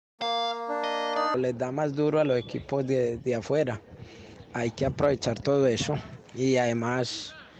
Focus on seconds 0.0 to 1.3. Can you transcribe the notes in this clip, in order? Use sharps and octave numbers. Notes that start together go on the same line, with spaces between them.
A#3 F5
D4
D#5
D#4 D5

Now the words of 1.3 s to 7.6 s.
les da más duro a los equipos de, de afuera. Hay que aprovechar todo eso y además